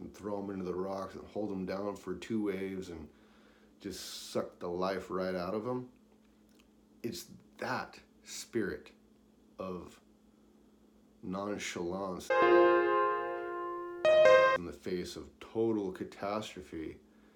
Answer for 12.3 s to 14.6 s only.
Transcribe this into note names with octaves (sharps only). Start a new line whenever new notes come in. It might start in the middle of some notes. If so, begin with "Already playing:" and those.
Already playing: F4 G#4 A#4 C5
F4
D#5
C5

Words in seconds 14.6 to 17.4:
in the face of total catastrophe